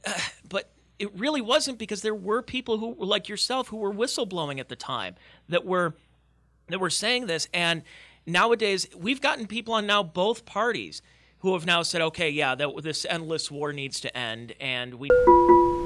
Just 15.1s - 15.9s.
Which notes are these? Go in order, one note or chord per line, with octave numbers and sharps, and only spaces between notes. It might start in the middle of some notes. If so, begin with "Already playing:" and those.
Already playing: B4
F4
F4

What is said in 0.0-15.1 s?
but it really wasn't because there were people who were like yourself who were whistleblowing at the time that were that were saying this. And nowadays, we've gotten people on now both parties who have now said, okay, yeah, that this endless war needs to end, and we